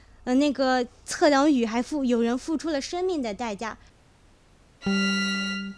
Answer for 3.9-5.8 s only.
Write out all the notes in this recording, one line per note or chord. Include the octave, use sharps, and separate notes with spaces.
G3 F6 B6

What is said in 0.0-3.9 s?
呃，那个测量雨，还付有人付出了生命的代价。